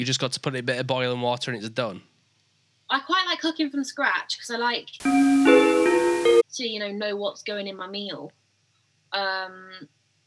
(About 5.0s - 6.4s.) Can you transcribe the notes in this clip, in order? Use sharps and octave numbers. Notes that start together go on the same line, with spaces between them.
C#4
E4 G#4 B4
F4
A#4